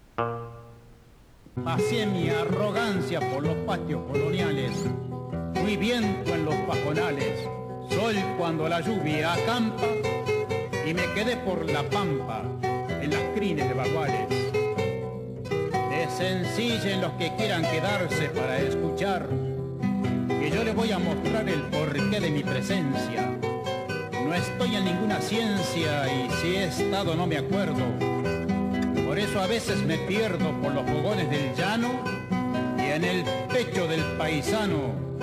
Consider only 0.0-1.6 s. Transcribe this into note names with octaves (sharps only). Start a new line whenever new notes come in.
A#2